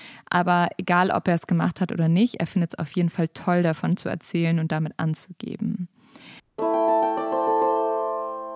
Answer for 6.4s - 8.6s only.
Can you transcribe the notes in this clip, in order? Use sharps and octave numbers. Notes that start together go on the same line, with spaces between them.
A3 E4 E5
G5
A5
G5
D5
C5
A4
C5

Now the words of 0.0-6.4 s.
Aber egal, ob er es gemacht hat oder nicht, er findet es auf jeden Fall toll, davon zu erzählen und damit anzugeben.